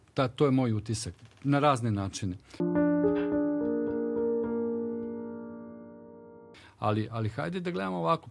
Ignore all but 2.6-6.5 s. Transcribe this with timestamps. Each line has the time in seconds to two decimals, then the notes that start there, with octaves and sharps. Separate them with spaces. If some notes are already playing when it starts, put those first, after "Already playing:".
Already playing: F3 D4
2.75 D4
3.03 G#4
3.32 D4
3.60 A#3
3.87 A#3
4.16 A#3
4.44 A#3